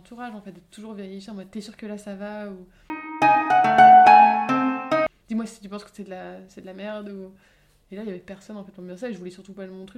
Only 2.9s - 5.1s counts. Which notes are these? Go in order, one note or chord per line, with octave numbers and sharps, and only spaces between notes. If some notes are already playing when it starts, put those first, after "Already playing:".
Already playing: D#4
D#4 G#5
F#5
A3
F#5
A3 G#5
C4
D#4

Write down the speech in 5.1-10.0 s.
dis-moi si tu penses que c'est de la, c'est de la merde, ou et là, il y avait personne en fait pour me dire ça et je voulais surtout pas le montrer.